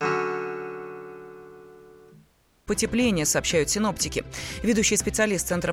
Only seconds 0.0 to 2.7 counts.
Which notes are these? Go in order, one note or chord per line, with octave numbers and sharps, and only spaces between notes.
D3 F#3 C#4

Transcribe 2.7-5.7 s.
потепление, сообщают синоптики. Ведущий специалист Центра